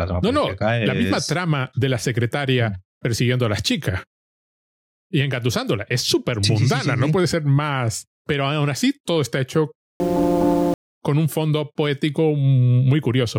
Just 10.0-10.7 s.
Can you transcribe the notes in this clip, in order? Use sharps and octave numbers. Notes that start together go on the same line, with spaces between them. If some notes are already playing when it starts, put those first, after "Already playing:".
Already playing: F3 F#3 D4
D4
D4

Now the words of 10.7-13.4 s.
con un fondo poético muy curioso.